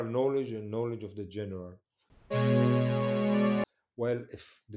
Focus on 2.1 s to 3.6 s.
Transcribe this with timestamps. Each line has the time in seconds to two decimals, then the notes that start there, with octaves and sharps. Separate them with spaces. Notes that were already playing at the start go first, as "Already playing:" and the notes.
2.30 B2 G#3 C#5
3.33 D5